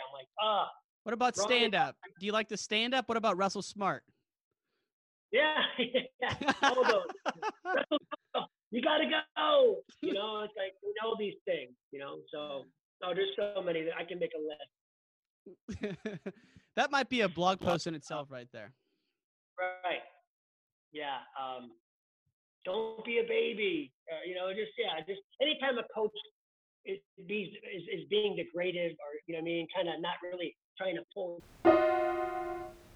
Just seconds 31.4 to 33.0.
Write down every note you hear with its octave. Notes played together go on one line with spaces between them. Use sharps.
F4 F#4 D#5